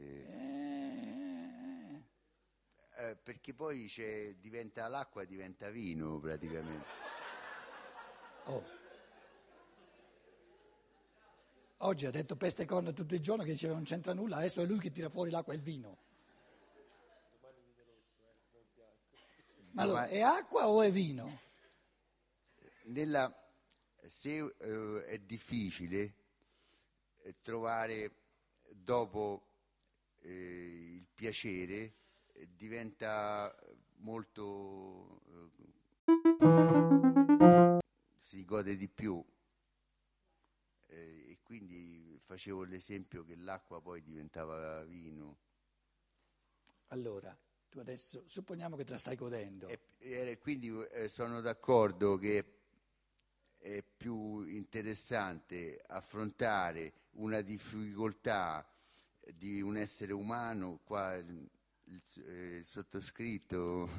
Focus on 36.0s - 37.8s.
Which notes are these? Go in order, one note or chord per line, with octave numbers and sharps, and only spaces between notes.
E4
E4
E3 D#4
D#4
D4
C#4
C4
C#4
D4
F3 D#4
F4